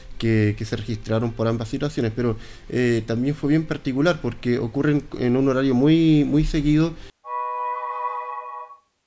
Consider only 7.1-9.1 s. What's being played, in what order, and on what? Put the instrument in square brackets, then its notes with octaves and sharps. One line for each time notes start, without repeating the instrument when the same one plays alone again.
[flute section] B4 D#5 G#5 C#6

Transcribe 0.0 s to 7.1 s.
que, se registraron por ambas situaciones, pero eh, también fue bien particular porque ocurren en un horario muy, muy seguido